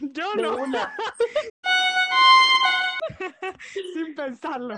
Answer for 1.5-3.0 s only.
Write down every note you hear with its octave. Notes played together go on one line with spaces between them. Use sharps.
F#5
C6
F#5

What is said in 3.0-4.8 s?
sin pensarlo.